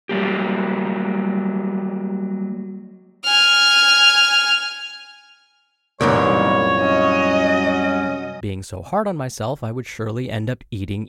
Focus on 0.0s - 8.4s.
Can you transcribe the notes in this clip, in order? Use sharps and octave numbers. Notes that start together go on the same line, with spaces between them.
F#3 G3 A#3 G4
G#5 F6
C2 F#2 A#2 D#3 E3 G3 C#5
F#3 C#4 D#5